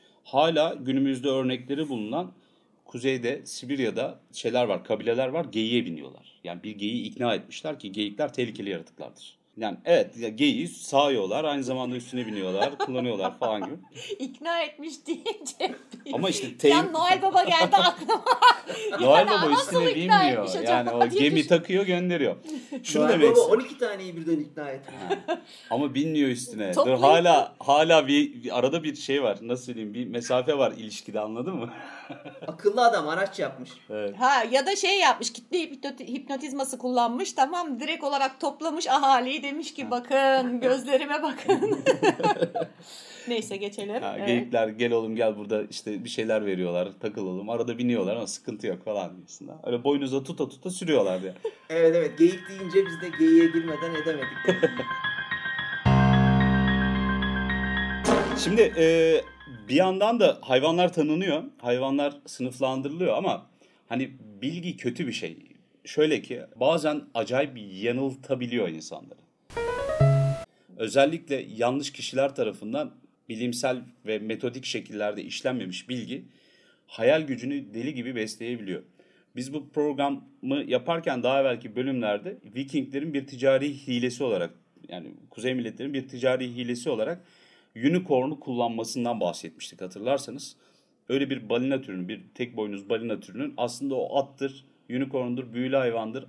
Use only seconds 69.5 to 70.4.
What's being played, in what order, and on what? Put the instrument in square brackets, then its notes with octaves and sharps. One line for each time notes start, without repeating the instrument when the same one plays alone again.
[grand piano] A#4
B4
C#5
D#5
[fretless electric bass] C#3 [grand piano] E5